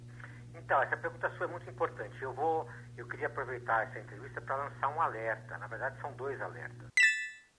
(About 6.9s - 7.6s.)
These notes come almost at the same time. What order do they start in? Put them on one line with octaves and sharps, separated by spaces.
B6 E7 A6